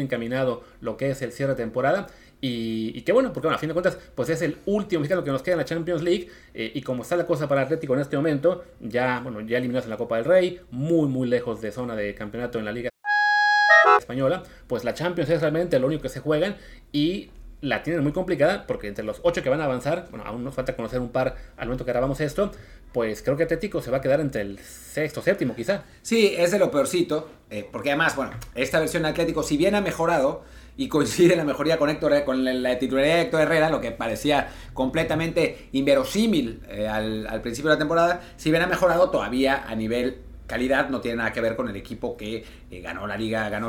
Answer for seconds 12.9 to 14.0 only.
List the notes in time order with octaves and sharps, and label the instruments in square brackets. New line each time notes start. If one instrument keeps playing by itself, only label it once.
[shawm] G#5
[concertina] D#5 E5 [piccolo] A#6
[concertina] F#4 G#4 B4 [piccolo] E6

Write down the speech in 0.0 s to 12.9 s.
encaminado lo que es el cierre de temporada y, qué bueno, porque bueno, a fin de cuentas, pues es el último mexicano que nos queda en la Champions League. Eh, y como está la cosa para Atlético en este momento, ya, bueno, ya eliminados en la Copa del Rey, muy, muy lejos de zona de campeonato en la Liga